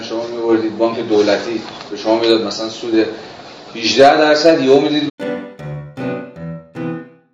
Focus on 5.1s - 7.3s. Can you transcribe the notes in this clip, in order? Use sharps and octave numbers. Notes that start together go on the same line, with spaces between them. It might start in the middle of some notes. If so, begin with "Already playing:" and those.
G3 B3 D4
D2
C3 F#3 B3 D4
E2
C3 E3 B3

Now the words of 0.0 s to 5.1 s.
شما میوردید بانک دولتی به شما می‌داد مثلا سود 18 درصد یهو می‌دید